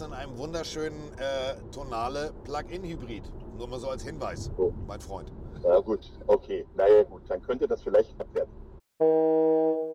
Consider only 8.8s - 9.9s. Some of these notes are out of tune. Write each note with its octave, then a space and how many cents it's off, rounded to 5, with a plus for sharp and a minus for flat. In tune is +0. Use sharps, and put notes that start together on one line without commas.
D#3 +40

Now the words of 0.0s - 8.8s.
in einem wunderschönen äh, tonale Plug-in-Hybrid. Nur mal so als Hinweis, Oh. mein Freund. Ja gut, okay. Naja gut, dann könnte das vielleicht knapp werden.